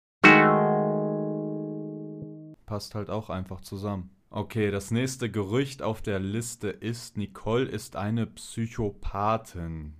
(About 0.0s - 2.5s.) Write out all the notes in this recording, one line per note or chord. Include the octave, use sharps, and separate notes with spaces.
D#3 G#3 A3 F#4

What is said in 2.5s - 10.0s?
Passt halt auch einfach zusammen. Okay, das nächste Gerücht auf der Liste ist, Nicole ist eine Psychopathin.